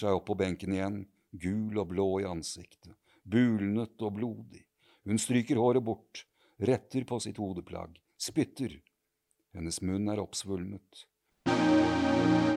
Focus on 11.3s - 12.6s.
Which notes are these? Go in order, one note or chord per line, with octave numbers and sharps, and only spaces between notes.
F2 A#2 C#4 D#4 G5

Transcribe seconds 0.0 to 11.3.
seg opp på benken igjen, gul og blå i ansiktet, bulnet og blodig. Hun stryker håret bort, retter på sitt hodeplagg, spytter. Hennes munn er oppsvulmet.